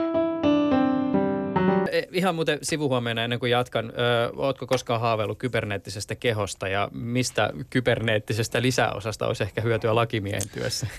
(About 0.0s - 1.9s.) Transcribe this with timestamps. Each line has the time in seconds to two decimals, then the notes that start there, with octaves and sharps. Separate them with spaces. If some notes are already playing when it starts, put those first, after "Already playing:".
Already playing: E4
0.14 E4
0.43 D4
0.71 C4
1.14 G3
1.56 F#3
1.68 G3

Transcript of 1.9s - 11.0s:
ihan muuten sivuhuomeena ennen kuin jatkan, ootko koskaan haaveillut kyberneettisestä kehosta ja mistä kyberneettisestä lisäosasta olisi ehkä hyötyä lakimiehen työssä?